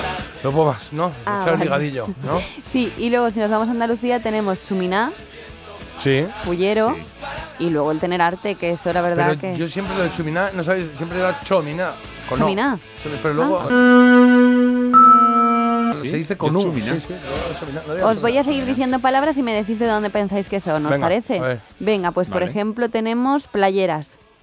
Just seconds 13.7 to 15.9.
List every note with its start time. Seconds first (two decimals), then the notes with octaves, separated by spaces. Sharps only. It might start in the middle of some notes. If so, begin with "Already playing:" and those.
Already playing: B3
14.94 A#3 E6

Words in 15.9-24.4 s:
se dice con u. chuminá. Sí, chuminá, no Os voy a seguir diciendo palabras y me decís de dónde pensáis que son, ¿os Venga, parece? a ver. Venga, pues por ejemplo tenemos playeras.